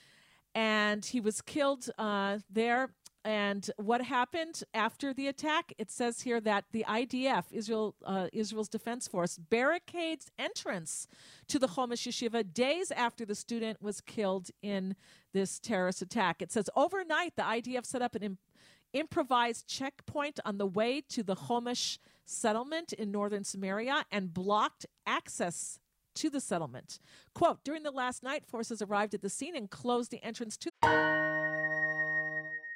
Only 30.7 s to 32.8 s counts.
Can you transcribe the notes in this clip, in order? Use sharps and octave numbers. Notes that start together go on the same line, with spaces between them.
D#3 A#5 F#6 A#6